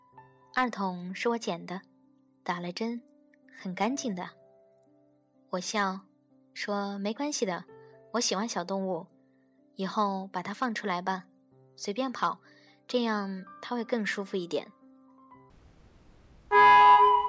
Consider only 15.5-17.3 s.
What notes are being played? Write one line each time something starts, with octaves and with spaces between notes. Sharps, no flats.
G#4 B5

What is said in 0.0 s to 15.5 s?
：“二筒是我捡的，打了针，很干净的。”我笑说：“没关系的，我喜欢小动物，以后把它放出来吧，随便跑，这样它会更舒服一点。”